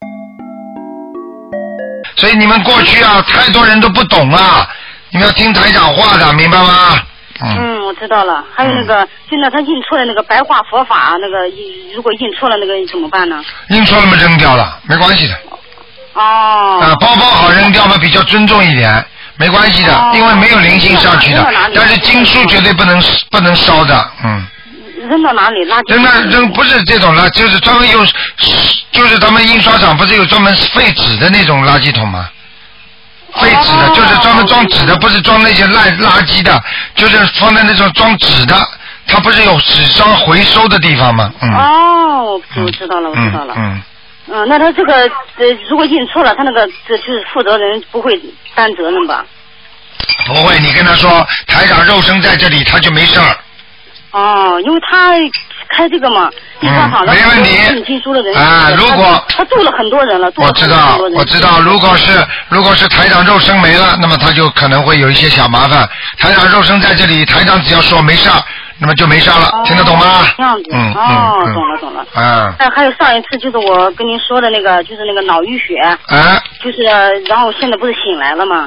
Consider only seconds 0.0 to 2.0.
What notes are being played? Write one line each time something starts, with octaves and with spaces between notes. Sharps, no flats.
G#3 E5
B3
D4
F4
G#3 D5
C5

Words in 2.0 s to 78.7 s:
所以你们过去啊，太多人都不懂啊，你们要听台长话的，明白吗？嗯，我知道了。还有那个，现在他印错了那个白话佛法，那个印如果印错了那个怎么办呢？印错了嘛，扔掉了，没关系的。哦。啊，包包好扔掉嘛，比较尊重一点，没关系的，哦因为没有灵性上去的。但是经书绝对不能不能烧的，嗯。扔到哪里？垃圾。扔那扔不是这种垃，就是专门用，就是咱们印刷厂不是有专门废纸的那种垃圾桶吗？废纸的，就是专门装纸的，不是装那些烂垃圾的，就是放在那种装纸的，它不是有纸张回收的地方吗？嗯。哦，我知道了，我知道了。嗯。嗯，那他这个呃，如果印错了，他那个这就是负责人不会担责任吧？不会，你跟他说台长肉身在这里，他就没事儿。哦，因为他开这个嘛，印刷厂，然后印经书的人啊如果他住了很多人了，我知道我知道，如果是如果是台长肉身没了，那么他就可能会有一些小麻烦。台长肉身在这里，台长只要说没事儿，那么就没事儿了，听得懂吗？这样子，嗯哦，嗯嗯懂了懂了。啊但还有上一次就是我跟您说的那个，就是那个脑淤血，啊就是然后现在不是醒来了吗？